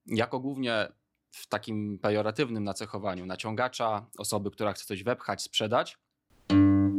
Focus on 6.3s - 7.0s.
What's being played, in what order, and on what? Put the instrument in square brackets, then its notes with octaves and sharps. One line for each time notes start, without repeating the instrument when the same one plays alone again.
[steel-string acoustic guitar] G2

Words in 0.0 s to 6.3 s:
jako głównie w takim pejoratywnym nacechowaniu naciągacza, osoby, która chce coś wepchać, sprzedać.